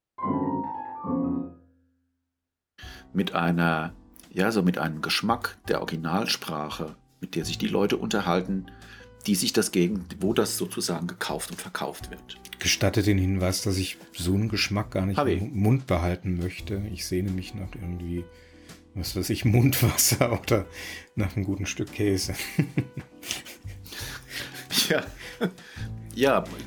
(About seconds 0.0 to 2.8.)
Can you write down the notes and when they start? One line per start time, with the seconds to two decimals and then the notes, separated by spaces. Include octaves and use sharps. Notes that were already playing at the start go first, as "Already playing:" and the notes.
0.18 C6
0.22 G#1 F#2 D3 F#3 B5
0.33 A5
0.43 A#5
0.64 A5
0.74 G#5
0.85 A5
0.95 D6
1.04 F1 E2 C#3 F3 C#6
1.24 D#6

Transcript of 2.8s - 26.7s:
Mit einer, ja, so mit einem Geschmack der Originalsprache, mit der sich die Leute unterhalten, die sich das gegen, wo das sozusagen gekauft und verkauft wird. Gestattet den Hinweis, dass ich so einen Geschmack gar nicht im Mund behalten möchte. Ich sehne mich nach irgendwie was weiß ich, Mundwasser oder nach einem guten Stück Käse. ja. Ja,